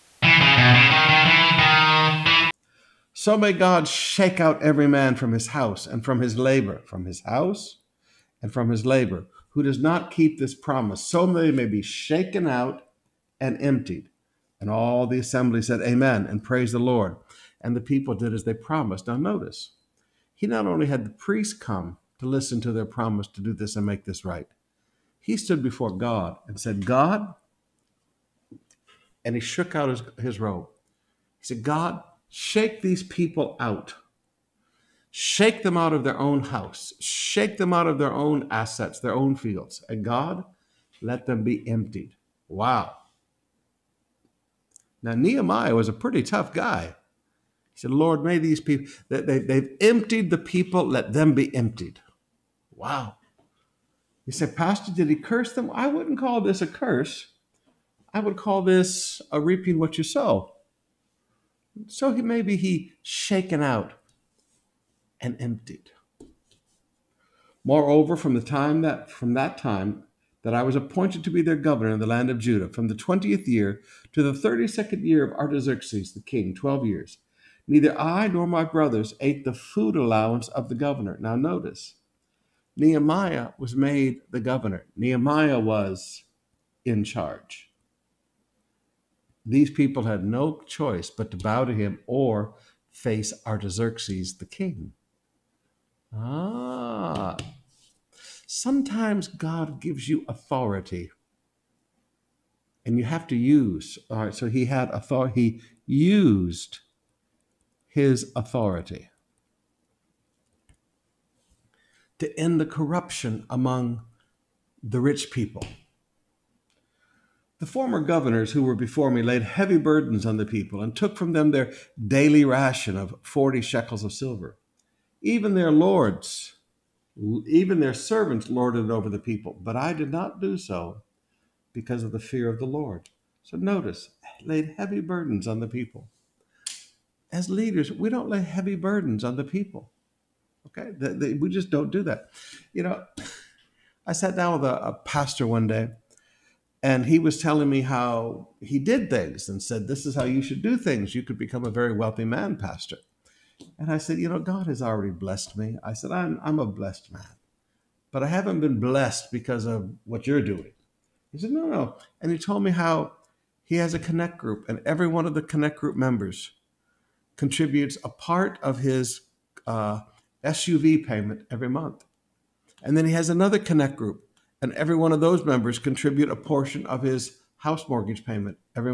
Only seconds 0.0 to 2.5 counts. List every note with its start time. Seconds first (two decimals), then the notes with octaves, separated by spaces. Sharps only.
0.24 E3
0.41 C#3
0.58 B2
0.74 C#3
0.91 D#3
1.09 D#3
1.26 E3
1.59 D#3
2.26 E3